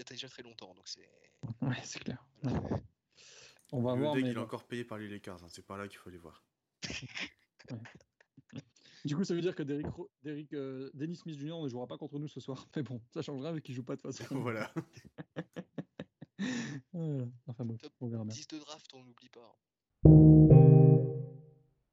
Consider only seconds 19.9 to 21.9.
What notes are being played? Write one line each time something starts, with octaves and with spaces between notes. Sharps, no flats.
D2 D#3
C3 D#3